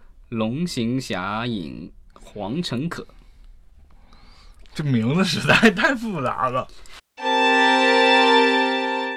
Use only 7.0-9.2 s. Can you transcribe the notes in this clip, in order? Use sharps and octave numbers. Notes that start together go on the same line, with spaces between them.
C4 G4 A#4 A5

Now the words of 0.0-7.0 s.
《龙行侠影黄成可》。这名字实在太复杂了，